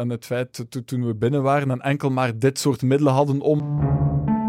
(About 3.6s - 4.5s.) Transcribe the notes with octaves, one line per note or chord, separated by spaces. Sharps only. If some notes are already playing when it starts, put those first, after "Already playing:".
Already playing: D3
E1 D2 C#3
A3